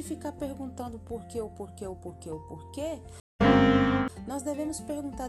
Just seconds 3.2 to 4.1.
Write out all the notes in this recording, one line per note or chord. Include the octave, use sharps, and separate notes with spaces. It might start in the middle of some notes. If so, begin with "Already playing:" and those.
G1 F#2 G#3 A#3 C4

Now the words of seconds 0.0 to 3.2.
de ficar perguntando por que, o porquê, o porquê, o porquê,